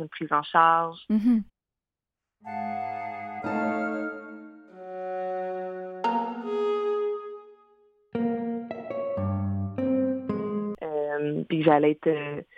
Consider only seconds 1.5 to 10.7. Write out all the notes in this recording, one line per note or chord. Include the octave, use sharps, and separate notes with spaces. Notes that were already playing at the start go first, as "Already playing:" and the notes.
G#2 G#4 F5 F#5 A5
A3 D#4 C#5 F5 A5 F6
F#3
A#3 B3 A#5
G#4
A#3
E5
C#5
G2
C4
G#3